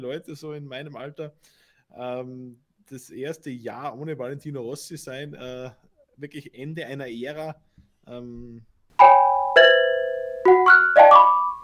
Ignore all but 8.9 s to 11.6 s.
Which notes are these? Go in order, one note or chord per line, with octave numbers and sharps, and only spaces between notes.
C#5 G5 G#5 B5
B4 C5 E5 G#6 A6 F#7
F#4 F#5
C#6 F6 F#6
D5 D#5 F5 G5 A5
B5 C#6 D6